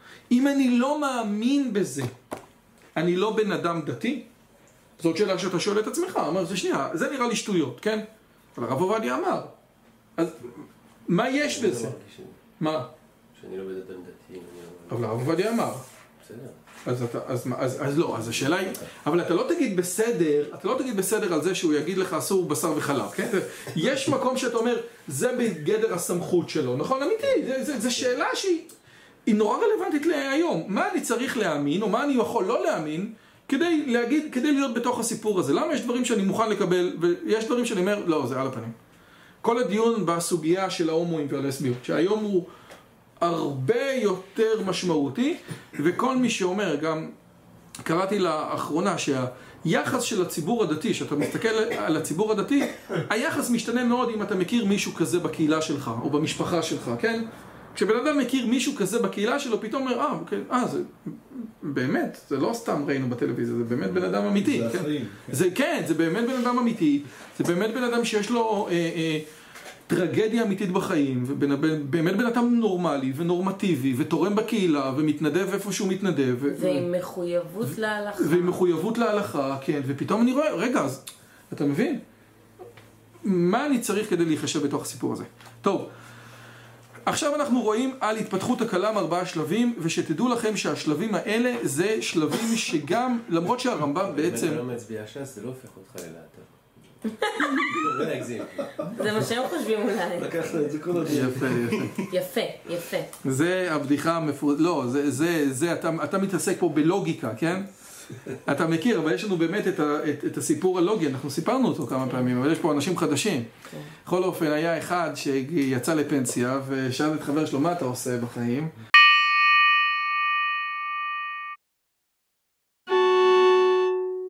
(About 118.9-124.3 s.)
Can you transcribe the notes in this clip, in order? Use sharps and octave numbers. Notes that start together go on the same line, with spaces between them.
D6 A#6 C#7 D#7 F#7
F#4 A5